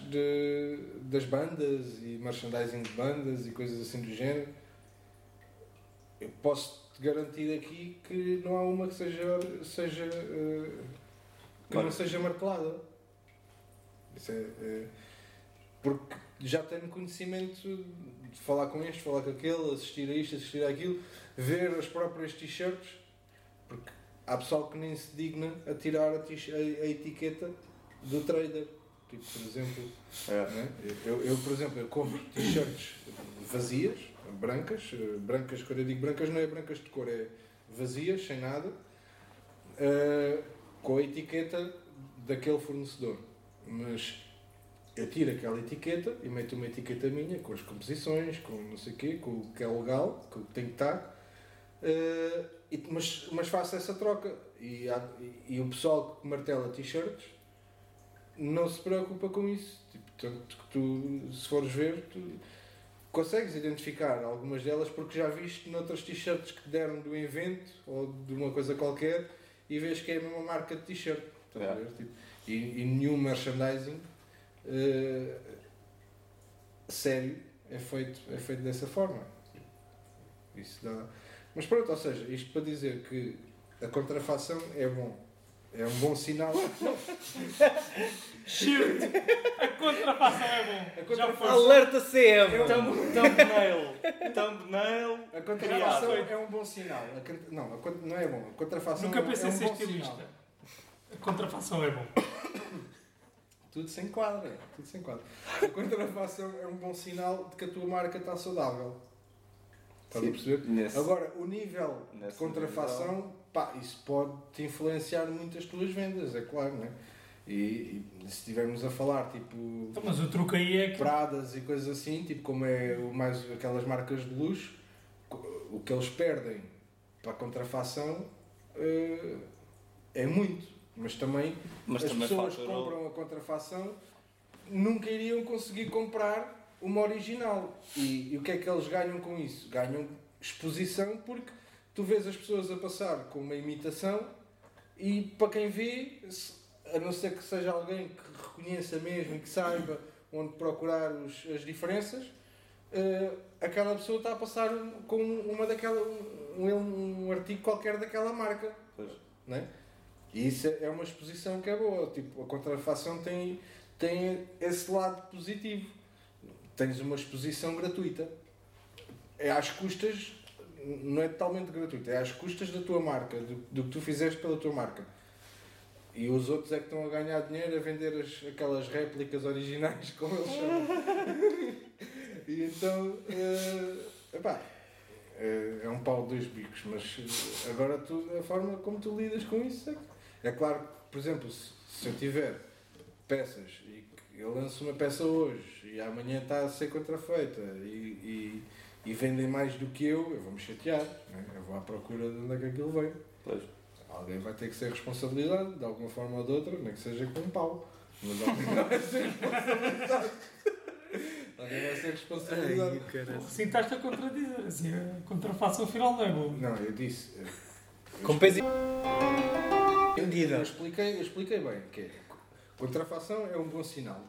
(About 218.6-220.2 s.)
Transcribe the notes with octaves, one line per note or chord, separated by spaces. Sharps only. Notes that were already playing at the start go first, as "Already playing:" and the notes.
Already playing: C4
A#2 G3 C4
C#4
C4
E4
G4
G4